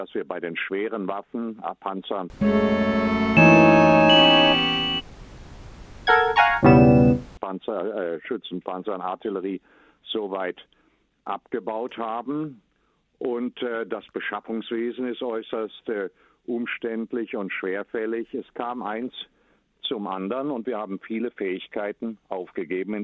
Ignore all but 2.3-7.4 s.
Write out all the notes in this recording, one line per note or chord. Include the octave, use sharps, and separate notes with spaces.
F#2 G#3 A3 A4 C#5
E3 A#3 D#4 C#5 G#5 E7
B3 C#4 G4 F#7
A4 A#4 F#5 G#6
F5 F#5 G#5 A#5 C#6
B1 E2 C#3 G3 B3 E7